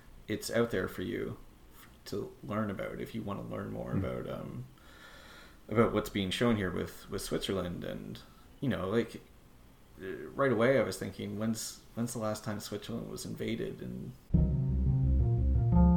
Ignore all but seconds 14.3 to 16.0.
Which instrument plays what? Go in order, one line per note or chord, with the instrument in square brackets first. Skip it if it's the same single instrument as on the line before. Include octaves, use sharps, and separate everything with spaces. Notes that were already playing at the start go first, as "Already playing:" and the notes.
[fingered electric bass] C2 D#3 F#3
C3
C2
C3
C2
A#2
C2
A#2
C#2 F3